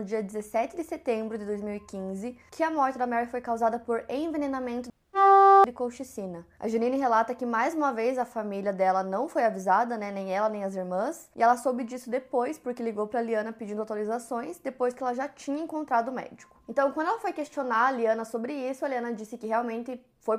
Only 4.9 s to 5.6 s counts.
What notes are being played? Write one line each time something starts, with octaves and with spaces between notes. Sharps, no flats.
G4